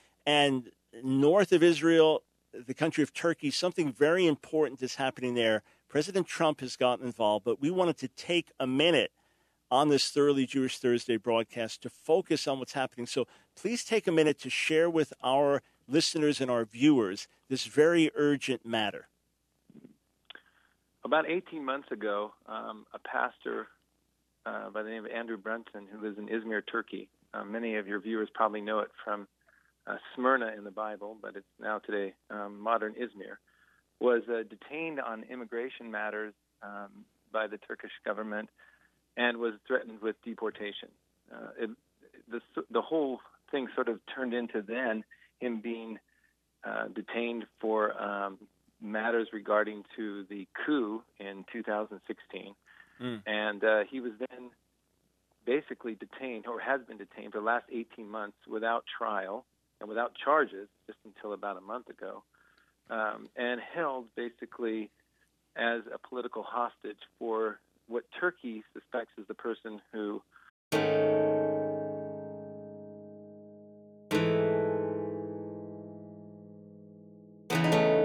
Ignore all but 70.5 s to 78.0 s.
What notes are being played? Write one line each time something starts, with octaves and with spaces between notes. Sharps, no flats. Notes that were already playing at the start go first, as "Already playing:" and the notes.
G#2 D#3 A3 C#4
G#2 E3 A3
E2 C#3 E3 B3
D#4
A3 C#4